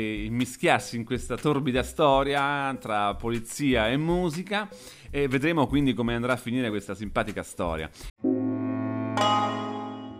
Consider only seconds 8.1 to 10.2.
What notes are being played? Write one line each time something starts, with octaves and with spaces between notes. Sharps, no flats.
A2 C4 D#4 F#4
G#3 G#4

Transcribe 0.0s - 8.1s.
immischiarsi in questa torbida storia tra polizia e musica e vedremo quindi come andrà a finire questa simpatica storia.